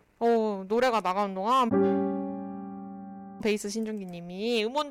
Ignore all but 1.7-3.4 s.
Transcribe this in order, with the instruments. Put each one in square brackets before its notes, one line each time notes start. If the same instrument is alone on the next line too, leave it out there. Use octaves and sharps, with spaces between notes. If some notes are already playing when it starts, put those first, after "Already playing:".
[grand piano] G3 C#4 G4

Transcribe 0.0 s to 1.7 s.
어, 노래가 나가는 동안